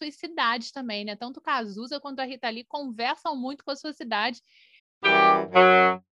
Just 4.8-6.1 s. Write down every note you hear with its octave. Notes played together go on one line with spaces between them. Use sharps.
F#2 E3 G3 G4
F#2 F#3